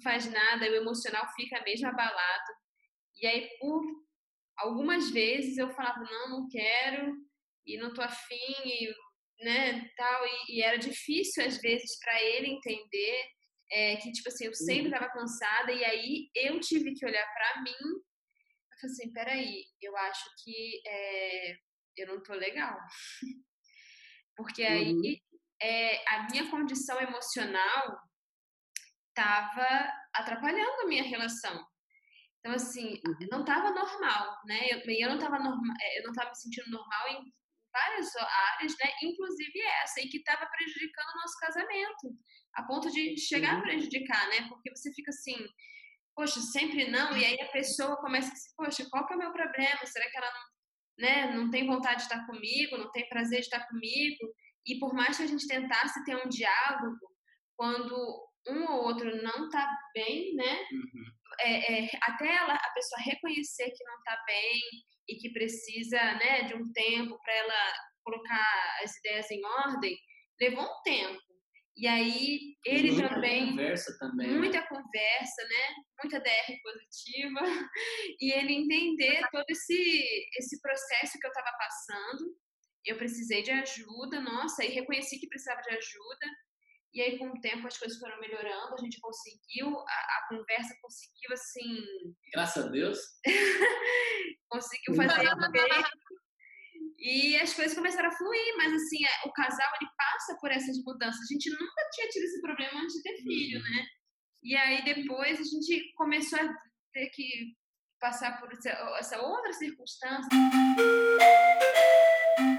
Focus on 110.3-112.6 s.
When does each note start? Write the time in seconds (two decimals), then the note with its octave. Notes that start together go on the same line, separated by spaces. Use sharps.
110.31 C4
110.51 C4
110.77 A#4
111.19 F5
111.60 C5
111.74 E5
112.37 C4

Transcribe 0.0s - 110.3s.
faz nada, o emocional fica mesmo abalado. E aí, por algumas vezes, eu falava, não, não quero, e não tô afim, e, né, tal, e, e era difícil, às vezes, para ele entender é, que, tipo assim, eu sempre estava cansada, e aí eu tive que olhar para mim, e falei assim, peraí, eu acho que é, eu não tô legal. Porque aí uhum é, a minha condição emocional estava atrapalhando a minha relação. Então, assim, uhum. não estava normal, né? Eu, eu não estava é, eu não estava me sentindo normal em várias áreas, né? Inclusive essa, e que estava prejudicando o nosso casamento, a ponto de chegar a prejudicar, né? Porque você fica assim, poxa, sempre não, e aí a pessoa começa a dizer, poxa, qual que é o meu problema? Será que ela não, né, não tem vontade de estar comigo, não tem prazer de estar comigo? E por mais que a gente tentasse ter um diálogo, quando um ou outro não está bem, né? Uhum. É, é, até ela, a pessoa reconhecer que não está bem e que precisa, né, de um tempo para ela colocar as ideias em ordem, levou um tempo. E aí ele muita também conversa também, né? muita né? conversa, né? Muita DR positiva e ele entender todo esse esse processo que eu estava passando eu precisei de ajuda, nossa, e reconheci que precisava de ajuda. E aí, com o tempo, as coisas foram melhorando, a gente conseguiu, a, a conversa conseguiu, assim. Graças a Deus. conseguiu fazer E as coisas começaram a fluir, mas assim, é, o casal ele passa por essas mudanças. A gente nunca tinha tido esse problema antes de ter filho, uhum. né? E aí depois a gente começou a ter que passar por essa outra circunstância,